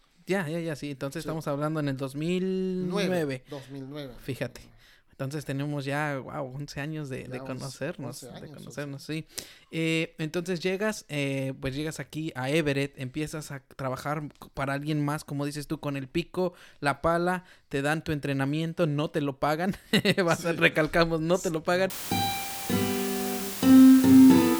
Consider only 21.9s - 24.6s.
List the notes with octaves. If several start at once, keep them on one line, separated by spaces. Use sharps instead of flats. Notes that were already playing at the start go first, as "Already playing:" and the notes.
G5
G3 B3
C4
C3
B3 E4 A4